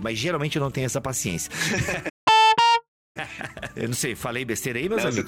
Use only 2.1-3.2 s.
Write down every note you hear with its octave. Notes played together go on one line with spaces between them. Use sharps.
A4
A#4